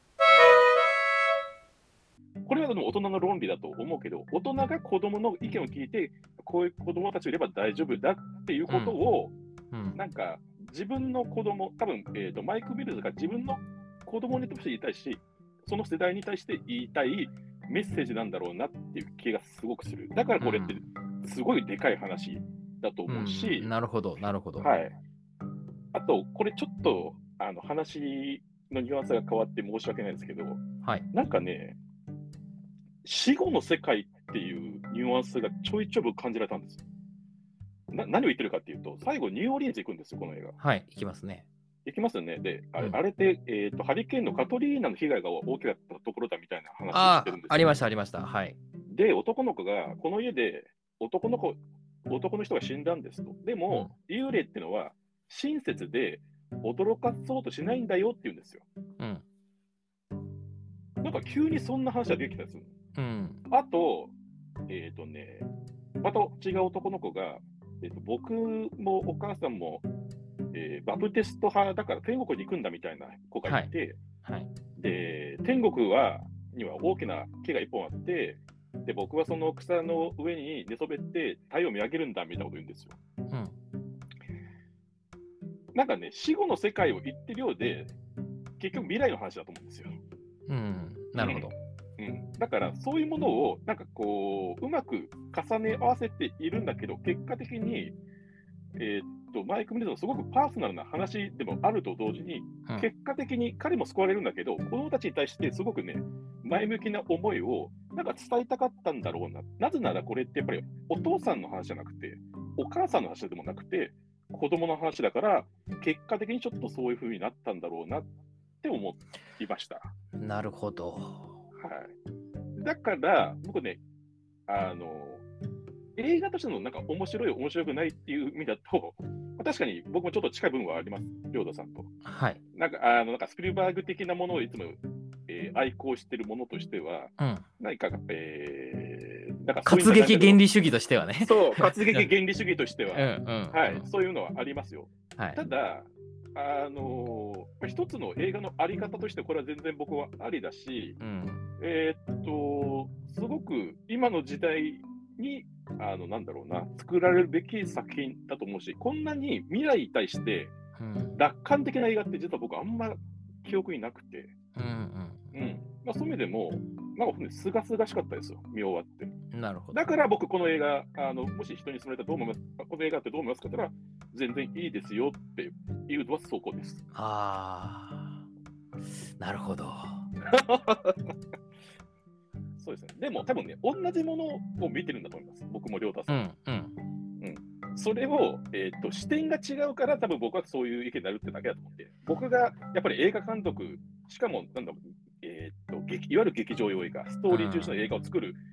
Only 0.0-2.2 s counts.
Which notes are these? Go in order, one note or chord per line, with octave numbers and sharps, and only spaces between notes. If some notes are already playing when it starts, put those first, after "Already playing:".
C#5 E5
B4 D#5
B4 D#5
C#5 E5